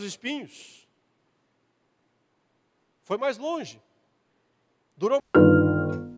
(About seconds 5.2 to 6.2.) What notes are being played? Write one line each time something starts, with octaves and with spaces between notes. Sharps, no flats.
G1 D#3 D4 F4 B4 F6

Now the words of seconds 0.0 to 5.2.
os espinhos. Foi mais longe. Durou